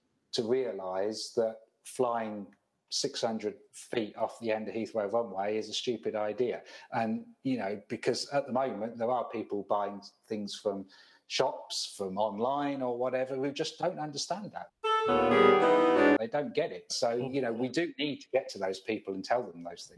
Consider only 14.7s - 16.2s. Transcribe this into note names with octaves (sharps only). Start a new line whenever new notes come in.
A4
D#2 A#2 B3 C#5
D#3 G3 B3 G#4
E3 B3 D#4 E4
G#2 D4 F#4 C#5